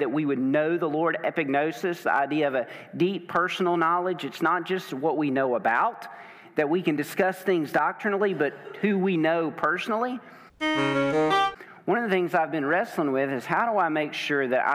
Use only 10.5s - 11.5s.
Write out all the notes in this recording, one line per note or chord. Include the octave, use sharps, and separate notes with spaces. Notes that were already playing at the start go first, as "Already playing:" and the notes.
D#4
C#3
C#4
D#3
G4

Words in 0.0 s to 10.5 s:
that we would know the Lord, epignosis, the idea of a deep personal knowledge. It's not just what we know about, that we can discuss things doctrinally, but who we know personally.